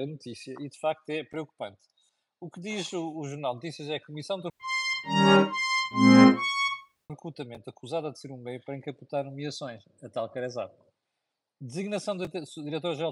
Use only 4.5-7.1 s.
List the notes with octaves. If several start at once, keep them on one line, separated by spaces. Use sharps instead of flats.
C6
D#3 G3 C#4 A#5
C6
A#2 G#3 C4 C6
C#6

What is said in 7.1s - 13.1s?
Recrutamento acusada de ser um meio para encapotar nomeações, a tal Carezado. Designação do Diretor-Geral